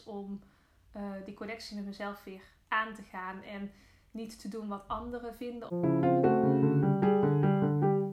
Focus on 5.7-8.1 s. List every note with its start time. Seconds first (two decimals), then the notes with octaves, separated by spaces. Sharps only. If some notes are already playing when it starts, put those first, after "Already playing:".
Already playing: F3
5.83 C#3 E4
6.03 C4 F4
6.23 A3 F#4
6.43 C#3
6.63 D3
6.83 G3
7.02 G3 G#4
7.23 D3
7.43 G3
7.62 D3
7.82 G3 G4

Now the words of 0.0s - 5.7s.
om uh, die connectie met mezelf weer aan te gaan. En niet te doen wat anderen vinden